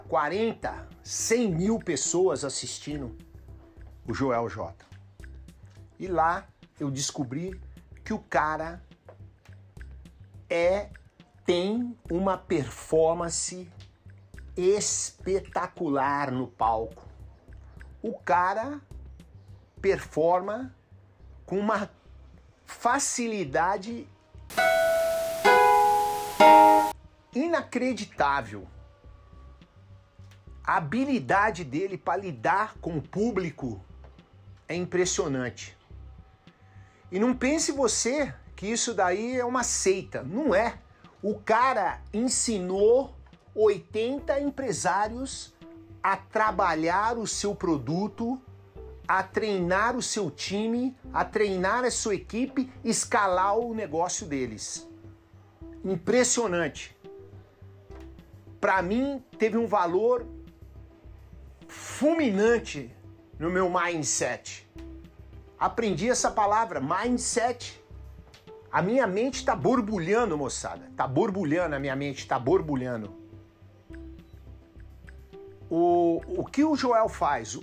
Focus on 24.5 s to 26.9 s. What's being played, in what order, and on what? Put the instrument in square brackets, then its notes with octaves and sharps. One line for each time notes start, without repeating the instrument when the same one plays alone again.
[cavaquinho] E5 F#5
G#4 B4 F#5 G#5
D#4 G#4 A#4 A#5